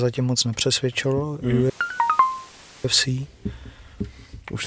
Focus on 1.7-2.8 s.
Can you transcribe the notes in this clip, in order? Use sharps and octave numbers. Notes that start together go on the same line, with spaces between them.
F6
F#6
A#5
D#6
C6